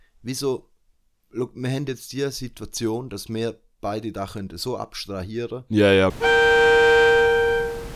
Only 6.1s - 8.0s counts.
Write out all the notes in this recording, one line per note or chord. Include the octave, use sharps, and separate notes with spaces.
A#4 G5